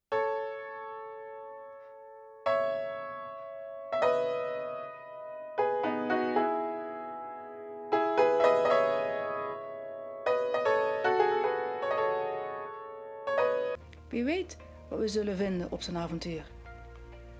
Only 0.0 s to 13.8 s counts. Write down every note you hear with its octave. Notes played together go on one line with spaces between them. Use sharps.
A4 C#5
C#5 E5
E5
B4 D#5
G#4 B4
B3 D#4
D#4 F#4
E4 G#4
E4 G#4
G#4 B4
E5
B4 D#5
D#5
C#5 E5
B4 D#5
D#5
A4 C#5
F#4 A4
G#4
A4
G#4 B4
C#5
D#5
A4 C#5
C#5
B4 D#5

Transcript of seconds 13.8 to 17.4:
Wie weet wat we zullen vinden op zijn avontuur.